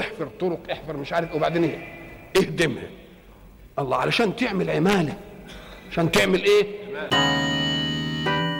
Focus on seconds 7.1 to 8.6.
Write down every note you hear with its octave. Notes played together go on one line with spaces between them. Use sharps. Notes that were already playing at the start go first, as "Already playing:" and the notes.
D#2 C#3 G#3 B3 D#4 C#5 A#6 F#7
D4 G4 B4